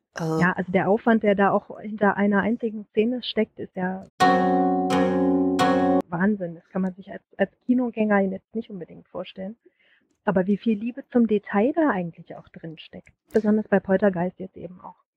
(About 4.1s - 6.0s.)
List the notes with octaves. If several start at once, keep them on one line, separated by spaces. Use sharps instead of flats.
F#2 F#3 C4 F#4
F#2 F#3 C4
F#2 F#3 C4 F#4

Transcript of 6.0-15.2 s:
Wahnsinn. Das kann man sich als, als Kinogänger jetzt nicht unbedingt vorstellen. Aber wie viel Liebe zum Detail da eigentlich auch drin steckt. Besonders bei Poltergeist jetzt eben auch.